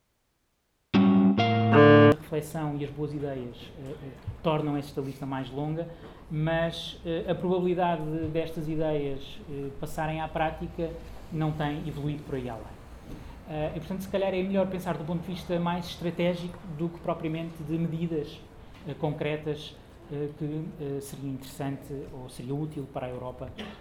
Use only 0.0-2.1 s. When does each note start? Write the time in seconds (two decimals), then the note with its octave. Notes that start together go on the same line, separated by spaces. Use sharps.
0.95 F#3 G3 C#4
1.38 A2 A#4 F5
1.73 D3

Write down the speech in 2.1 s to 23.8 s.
a reflexão e as boas ideias uh, uh, tornam esta lista mais longa, mas uh, a probabilidade de, destas ideias passarem à prática não tem evoluído por aí além. e, portanto, se calhar é melhor pensar do ponto de vista mais estratégico do que propriamente de medidas concretas que seria interessante ou seria útil para a Europa